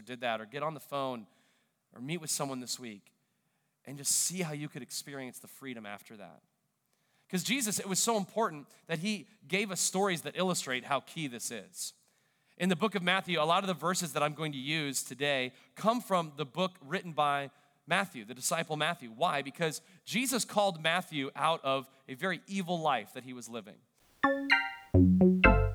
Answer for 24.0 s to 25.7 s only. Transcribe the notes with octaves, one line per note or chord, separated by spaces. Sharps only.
C#4 A6
G5 A#5 F6 B6 C7
F#2
F#3
G1 A4 C5 E5 F5 E6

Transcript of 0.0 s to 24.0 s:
or did that. Or get on the phone or meet with someone this week and just see how you could experience the freedom after that. Because Jesus, it was so important that he gave us stories that illustrate how key this is. In the book of Matthew, a lot of the verses that I'm going to use today come from the book written by Matthew, the disciple Matthew. Why? Because Jesus called Matthew out of a very evil life that he was living.